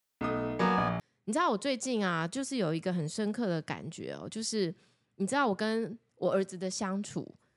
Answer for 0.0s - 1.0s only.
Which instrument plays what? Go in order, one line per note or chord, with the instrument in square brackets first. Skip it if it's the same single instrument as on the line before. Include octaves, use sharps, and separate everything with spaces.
[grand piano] B1 A3 D#6
[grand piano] F#3 A#3 [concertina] B3 D5 G#5
[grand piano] A#1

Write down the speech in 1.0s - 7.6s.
你知道我最近啊，就是有一个很深刻的感觉哦，就是你知道我跟我儿子的相处，